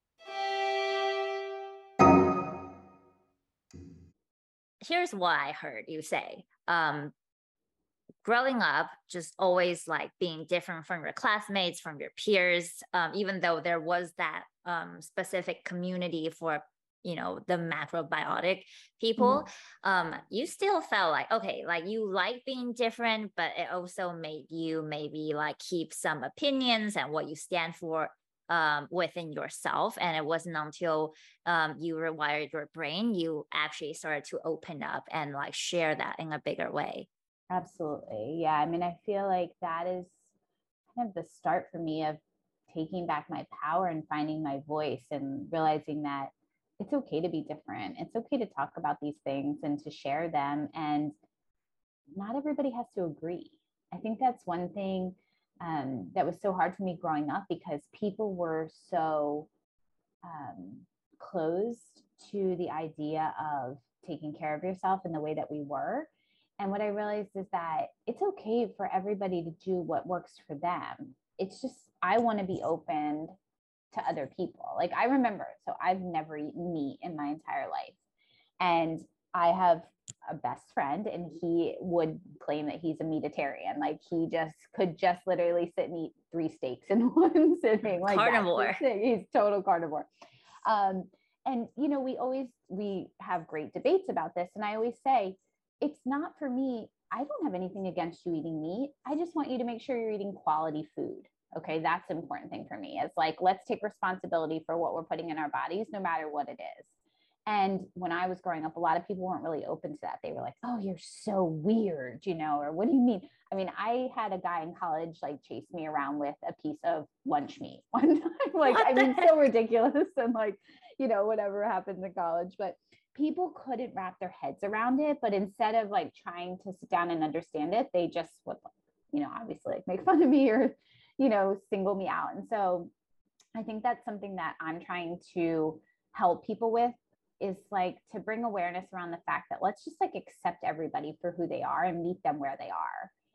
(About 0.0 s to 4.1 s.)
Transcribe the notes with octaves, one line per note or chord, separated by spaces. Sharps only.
G4 E5
C#2 F#2 D#4 F#4 D#6